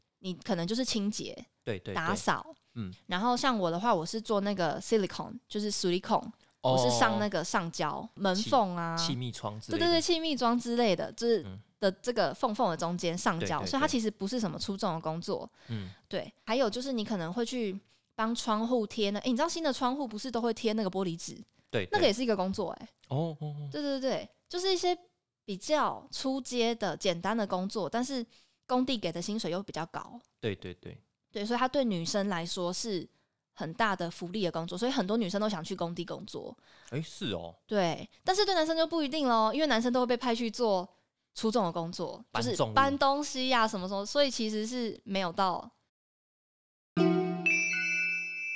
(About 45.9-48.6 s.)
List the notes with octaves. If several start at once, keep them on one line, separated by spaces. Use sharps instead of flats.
F3 E4 F#4
D7 E7
F#6 C7 C#7